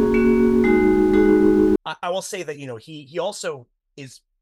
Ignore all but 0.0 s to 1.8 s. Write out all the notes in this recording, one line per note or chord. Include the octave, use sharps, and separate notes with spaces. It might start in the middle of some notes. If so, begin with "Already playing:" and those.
Already playing: A#3 C#4 F#4 G#4
A#3 C#4 F#4
G#3 D#4 F#4
G#3 D#4 F#4 G#4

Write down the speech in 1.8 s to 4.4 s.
I, I will say that you know he he also is